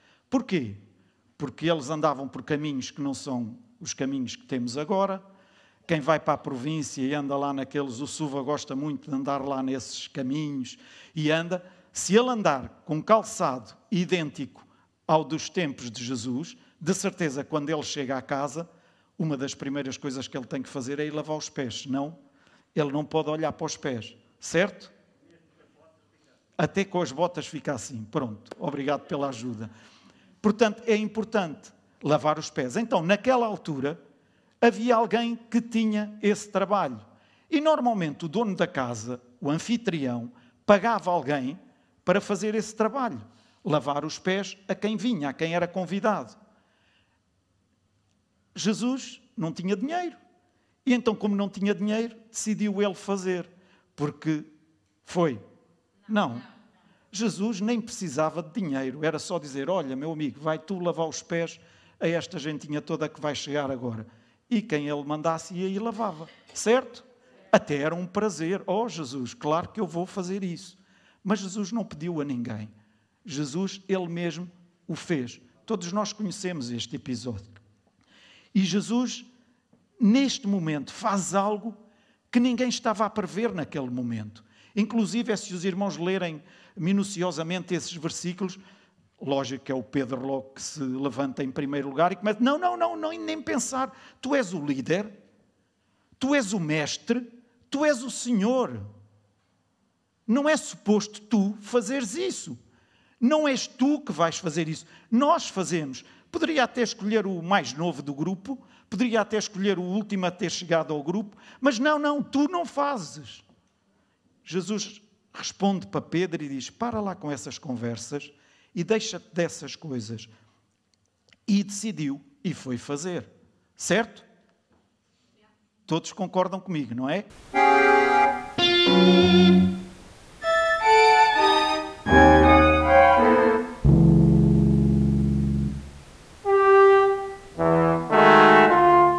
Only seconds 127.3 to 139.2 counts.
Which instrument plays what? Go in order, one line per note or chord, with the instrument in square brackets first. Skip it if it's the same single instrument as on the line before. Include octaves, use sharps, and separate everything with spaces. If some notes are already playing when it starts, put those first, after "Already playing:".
[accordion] B3 C#4 G4 G#4 F5 G5
[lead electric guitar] F4
[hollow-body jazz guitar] F#3 C#4 B4
F#2
[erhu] E5 [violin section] A6
[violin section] A4 F#5 D7 [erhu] A5
[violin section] D#4 G4 D#6
[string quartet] D#2 C4 G4 G5 G#5 G#6
F#5 D#6
C5 C#5 F5 G5 G#5 B5
A#3 B3 E4 A4 C5
[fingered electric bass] C#2 E3
[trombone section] G4
E2 E3
D#3 G#3 A3 F#4
D2 F4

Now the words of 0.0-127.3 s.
Porquê? Porque eles andavam por caminhos que não são os caminhos que temos agora, quem vai para a província e anda lá naqueles, o Suva gosta muito de andar lá nesses caminhos e anda. Se ele andar com calçado idêntico ao dos tempos de Jesus, de certeza, quando ele chega à casa, uma das primeiras coisas que ele tem que fazer é ir lavar os pés, senão ele não pode olhar para os pés, certo? Até com as botas fica assim. Pronto, obrigado pela ajuda. Portanto, é importante lavar os pés. Então, naquela altura, havia alguém que tinha esse trabalho. E normalmente o dono da casa, o anfitrião, pagava alguém para fazer esse trabalho, lavar os pés a quem vinha, a quem era convidado. Jesus não tinha dinheiro. E então, como não tinha dinheiro, decidiu ele fazer, porque foi. Não. Jesus nem precisava de dinheiro, era só dizer: Olha, meu amigo, vai tu lavar os pés a esta gentinha toda que vai chegar agora. E quem ele mandasse ia e lavava, certo? Até era um prazer. Oh, Jesus, claro que eu vou fazer isso. Mas Jesus não pediu a ninguém. Jesus, ele mesmo, o fez. Todos nós conhecemos este episódio. E Jesus, neste momento, faz algo que ninguém estava a prever naquele momento. Inclusive, se os irmãos lerem minuciosamente esses versículos, lógico que é o Pedro logo que se levanta em primeiro lugar e começa: não, não, não, não, nem pensar. Tu és o líder, tu és o mestre, tu és o Senhor. Não é suposto tu fazeres isso. Não és tu que vais fazer isso. Nós fazemos. Poderia até escolher o mais novo do grupo, poderia até escolher o último a ter chegado ao grupo, mas não, não, tu não fazes. Jesus responde para Pedro e diz: Para lá com essas conversas e deixa-te dessas coisas. E decidiu e foi fazer. Certo? Todos concordam comigo, não é?